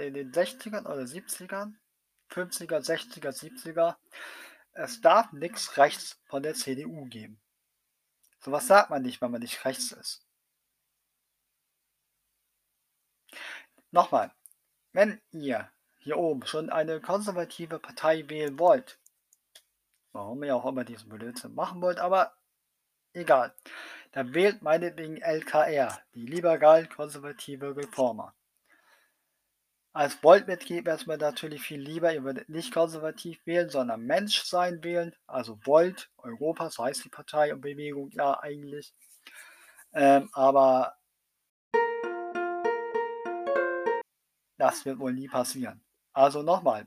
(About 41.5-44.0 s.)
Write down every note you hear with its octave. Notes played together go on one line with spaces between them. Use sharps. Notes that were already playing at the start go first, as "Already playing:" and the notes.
A#4
F4
F4
A#4
A#4
F4
C#5
F4 C5
A#4